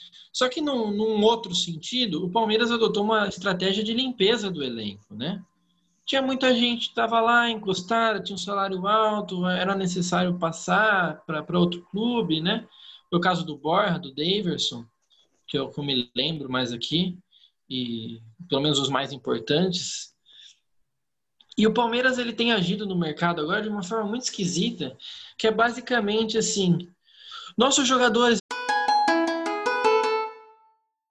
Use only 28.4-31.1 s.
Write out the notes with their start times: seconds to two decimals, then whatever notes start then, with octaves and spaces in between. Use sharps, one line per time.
28.51 B4
28.69 G#5
28.88 G#5
29.08 E4
29.27 E4
29.46 G#4
29.66 B4
29.84 A4
30.03 A4